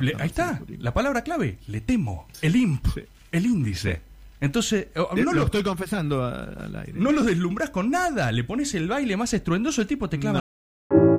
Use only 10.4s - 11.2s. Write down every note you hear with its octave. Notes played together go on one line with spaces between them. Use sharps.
A2 E3 G3 C#4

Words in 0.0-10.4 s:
Le- ahí está, la palabra clave, le temo, el imp, Sí. el índice. Entonces, eh, Eh, no lo lo, estoy confesando al aire. no lo deslumbrás con nada, le pones el baile más estruendoso, el tipo te clava